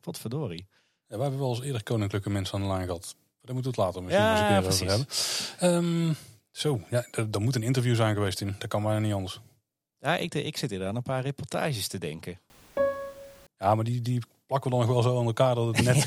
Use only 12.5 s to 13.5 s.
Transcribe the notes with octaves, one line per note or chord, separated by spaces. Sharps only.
C#5